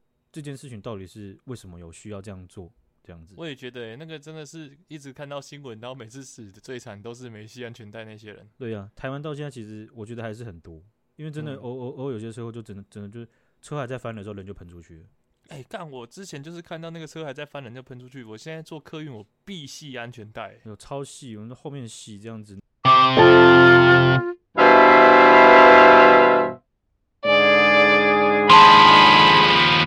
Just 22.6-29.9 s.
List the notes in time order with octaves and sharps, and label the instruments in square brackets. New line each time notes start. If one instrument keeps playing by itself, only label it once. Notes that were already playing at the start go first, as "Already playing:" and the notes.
[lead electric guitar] C3 C5 [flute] D6
[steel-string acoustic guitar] F2 A5 [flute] F4
[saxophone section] G2 B2 E3 C5 E5 F5
[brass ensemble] G#2 D3 G#4 [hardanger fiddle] D5
[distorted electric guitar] D#2 F3 [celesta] A5 C6 [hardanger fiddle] B5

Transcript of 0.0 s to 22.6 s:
这件事情到底是为什么有需要这样做。这样子，我也觉得、欸，那个真的是一直看到新闻，然后每次死的最惨都是没系安全带那些人。对呀、啊，台湾到现在其实我觉得还是很多，因为真的偶偶偶有些时候就真的真的就是车还在翻的时候人就喷出去了。哎、欸，干！我之前就是看到那个车还在翻，人家喷出去。我现在坐客运，我必系安全带，有超细，我们后面系这样子。